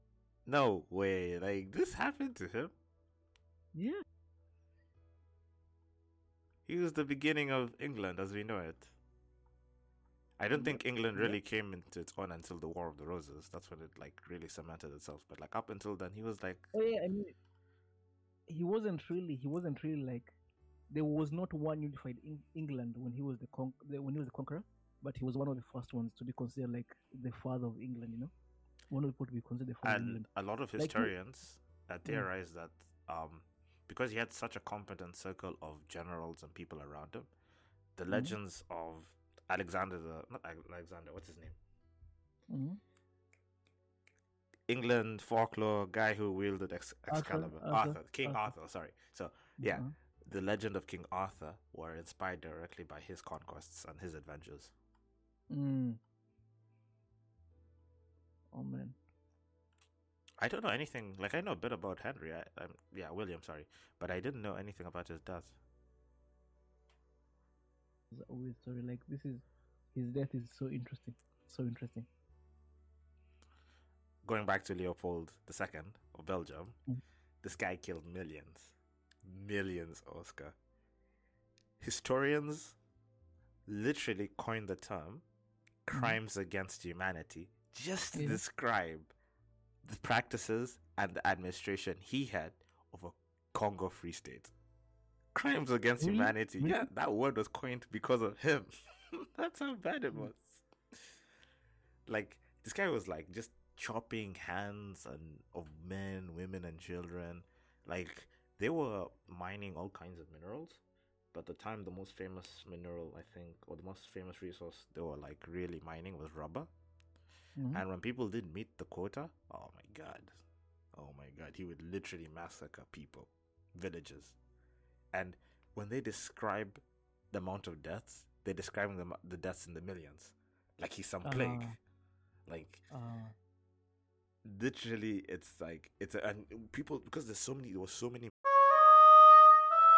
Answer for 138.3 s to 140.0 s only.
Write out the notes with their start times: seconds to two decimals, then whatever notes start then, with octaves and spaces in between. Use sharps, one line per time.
138.45 C#5
138.71 D#5
139.72 E5